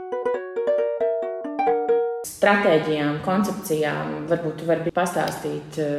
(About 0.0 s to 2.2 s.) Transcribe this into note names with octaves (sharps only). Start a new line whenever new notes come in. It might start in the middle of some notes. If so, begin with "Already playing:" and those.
Already playing: F#4
B4
B4
F#4 C#5
A#4
D5
A#4
A#4 E5
F#4
D4
G5
A#4 F#5
A#4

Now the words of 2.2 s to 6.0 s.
stratēģijām, koncepcijām. Varbūt tu vari pastāstīt,